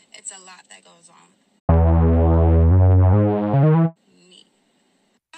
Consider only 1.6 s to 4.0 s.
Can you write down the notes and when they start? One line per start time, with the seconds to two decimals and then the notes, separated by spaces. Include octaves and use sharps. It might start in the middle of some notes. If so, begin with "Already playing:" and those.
1.69 E2
2.71 F#2
3.13 G#2
3.53 C#3
3.63 D#3
3.74 E3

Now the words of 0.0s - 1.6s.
It's a lot that goes on